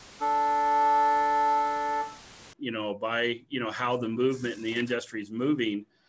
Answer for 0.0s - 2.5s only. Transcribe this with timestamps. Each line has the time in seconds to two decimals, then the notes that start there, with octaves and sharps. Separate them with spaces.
0.21 D4 A4